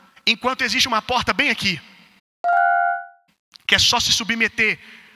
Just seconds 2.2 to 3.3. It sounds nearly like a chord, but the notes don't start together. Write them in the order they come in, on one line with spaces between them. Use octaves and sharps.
F5 F6 G5 F#6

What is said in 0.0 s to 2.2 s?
Enquanto existe uma porta bem aqui.